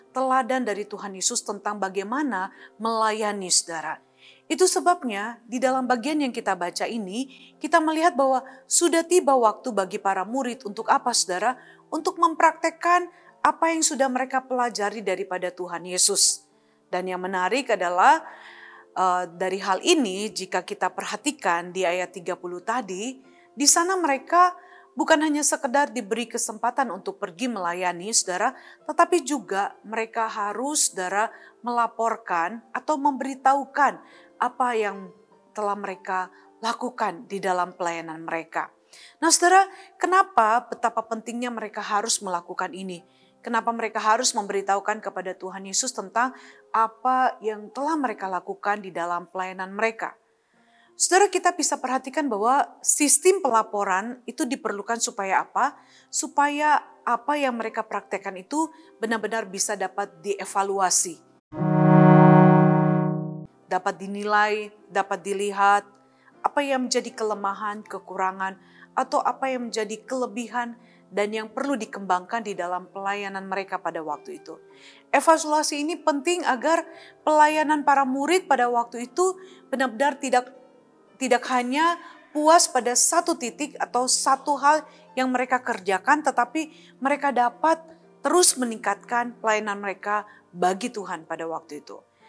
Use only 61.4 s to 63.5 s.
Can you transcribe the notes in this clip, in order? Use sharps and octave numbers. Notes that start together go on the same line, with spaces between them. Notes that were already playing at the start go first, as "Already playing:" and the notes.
D#3 F#3